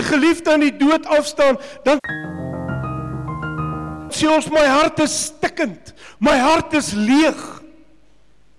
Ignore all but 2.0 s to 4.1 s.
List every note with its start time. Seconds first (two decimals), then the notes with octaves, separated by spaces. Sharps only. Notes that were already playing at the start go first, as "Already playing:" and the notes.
2.04 A#6
2.09 D#3 G#6
2.24 F2
2.38 C3
2.53 F2
2.68 C2 F6
2.83 D#3 D#6
2.98 D#3
3.13 C2
3.28 D#2 C6
3.42 D#3 F6
3.58 D#2 D#6
3.73 D#3
3.88 D#3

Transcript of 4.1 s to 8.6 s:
sê ons my hart is stikkend. My hart is leeg.